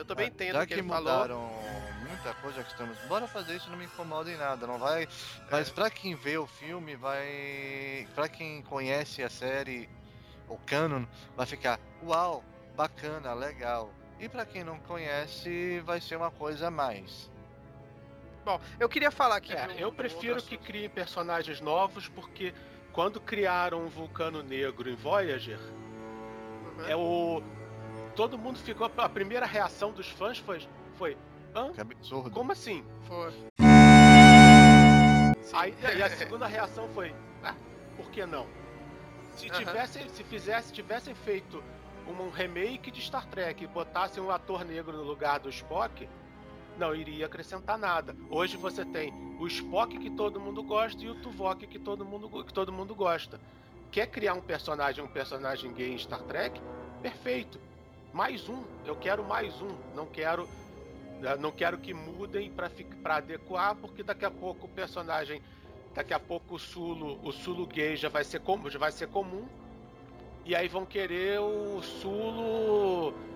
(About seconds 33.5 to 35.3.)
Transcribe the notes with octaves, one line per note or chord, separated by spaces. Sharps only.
D2 F#5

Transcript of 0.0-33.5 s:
Eu também é, entendo já que, que ele mudaram falou. muita coisa que estamos. Bora fazer isso, não me incomoda em nada, não vai. Mas é. para quem vê o filme, vai. Para quem conhece a série, o canon, vai ficar, uau, bacana, legal. E para quem não conhece, vai ser uma coisa a mais. Bom, eu queria falar aqui. É, eu prefiro que criem personagens novos, porque quando criaram o Vulcano Negro em Voyager, uhum. é o. Todo mundo ficou. A primeira reação dos fãs foi. foi Hã? Que absurdo. Como assim? Foi.